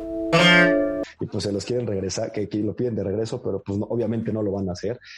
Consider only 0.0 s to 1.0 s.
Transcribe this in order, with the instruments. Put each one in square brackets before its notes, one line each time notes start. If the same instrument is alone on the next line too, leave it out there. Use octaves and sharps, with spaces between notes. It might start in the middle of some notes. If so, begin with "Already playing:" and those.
Already playing: [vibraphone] E4 A4 E5
[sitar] E3
[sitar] F3 [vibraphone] D4 F4 A4 C#5 E5